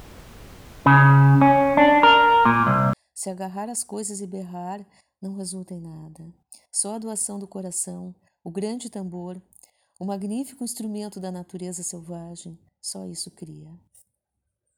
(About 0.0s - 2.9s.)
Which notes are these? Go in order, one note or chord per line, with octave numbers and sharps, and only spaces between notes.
C#3
C#4
D4
A#4
A#2
C2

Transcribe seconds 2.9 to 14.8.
Se agarrar as coisas e berrar não resulta em nada. Só a doação do coração, o grande tambor, o magnífico instrumento da natureza selvagem, só isso cria.